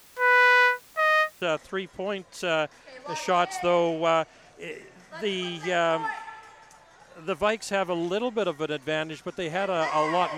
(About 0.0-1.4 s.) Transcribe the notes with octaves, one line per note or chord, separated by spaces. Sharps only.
B4
D#5